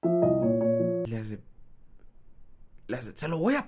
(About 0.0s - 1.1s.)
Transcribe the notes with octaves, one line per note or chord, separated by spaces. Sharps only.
F3 E5
C2 D#5
A#2 C#5
A#2 C#5
F3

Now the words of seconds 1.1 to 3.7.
le hace, se lo voy a